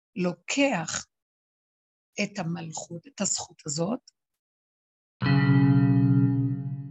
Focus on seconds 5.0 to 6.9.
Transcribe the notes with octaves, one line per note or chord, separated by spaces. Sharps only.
B1 C#3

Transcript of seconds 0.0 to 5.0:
לוקח את המלכות, את הזכות הזאת,